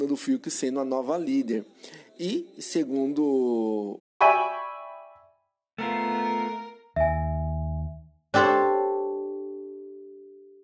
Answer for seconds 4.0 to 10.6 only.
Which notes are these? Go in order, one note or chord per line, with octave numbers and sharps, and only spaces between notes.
D5 E5 G5 G#5 B5 C#6
A3 B3 F4 A#4
D#2 E5 G#5
D4 G4 A4 C5 C#5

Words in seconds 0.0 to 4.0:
do Fiuk sendo a nova líder. E, segundo